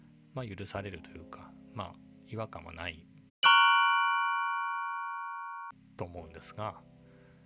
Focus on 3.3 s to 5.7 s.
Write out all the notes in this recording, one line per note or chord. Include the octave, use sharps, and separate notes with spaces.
A#5 C#6 F6 F#6 D7 F#7